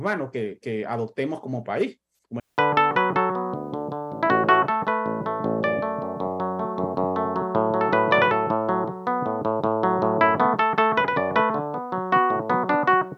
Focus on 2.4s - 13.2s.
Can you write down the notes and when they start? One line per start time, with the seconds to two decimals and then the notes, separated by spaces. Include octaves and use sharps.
2.58 D3 B4
2.77 B3 A4
2.96 F#3 B4
3.16 F#3 A4
3.35 B3
3.53 D2
3.74 D3
3.92 D3
4.12 A1
4.23 E4
4.30 A1 F#4
4.49 A3 F#4
4.68 A3 A4
4.87 A3 B4
5.06 A1
5.26 A3
5.44 A1
5.63 F#2 D5
5.82 A3
6.02 F#2
6.20 F#2
6.40 F#3
6.59 A3
6.78 F#2
6.97 F#2
7.16 A3
7.36 F#3
7.55 A2
7.74 F#3
7.81 A4
7.93 A2 B4
8.11 F#3 D5
8.22 B4
8.31 A2 A4
8.50 A2
8.69 F#3
8.88 F#3
9.07 B3
9.26 A2
9.45 A2
9.64 A2
9.83 F#3
10.02 A2
10.21 F#2 E4
10.40 A3 B3
10.59 A3 A4
10.78 A3 A4
10.97 F#2 B4
11.08 B4
11.16 F#2 D5
11.36 A3 B4
11.54 D3
11.74 B3
11.92 F#3
12.12 B3 F#4
12.30 A2
12.50 F#3 B3
12.69 B3 D4
12.87 F#3 F#4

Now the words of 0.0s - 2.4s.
humanos que, adoptemos como país, como